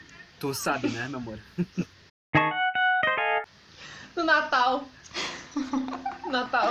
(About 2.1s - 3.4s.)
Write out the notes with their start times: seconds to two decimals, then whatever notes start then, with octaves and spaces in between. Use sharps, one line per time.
2.35 D#3 G#4 D#5 A5 C#6
2.51 F#5
2.75 F#5
3.03 C5 D#5
3.17 A4 D#5 F5 G#5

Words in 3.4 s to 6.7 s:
No Natal. Natal.